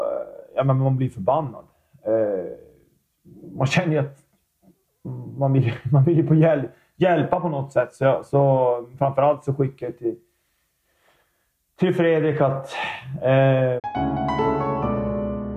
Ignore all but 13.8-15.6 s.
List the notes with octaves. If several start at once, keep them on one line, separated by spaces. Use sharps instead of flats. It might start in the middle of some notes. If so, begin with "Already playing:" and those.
G#5
D2 C#3 G#3 C#4 E4 F#5
F#5
B5
D2 C#3 G#3 C#4 E4 A4 A5
C#5 C#6
C#2 B2 G#3 D5 D6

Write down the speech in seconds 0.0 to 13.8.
Eh, Ja, men man blir förbannad. Eh, man känner ju att man vill, man vill ju på hjäl hjälpa på något sätt. Så, så framförallt så skickar jag till, till Fredrik att eh,